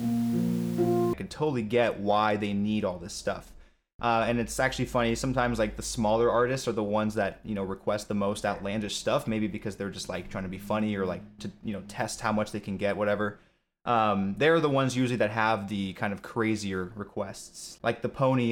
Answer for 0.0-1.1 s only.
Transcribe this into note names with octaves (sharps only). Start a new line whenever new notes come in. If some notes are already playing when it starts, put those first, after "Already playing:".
Already playing: A#2 A#3
F3
A#2 F4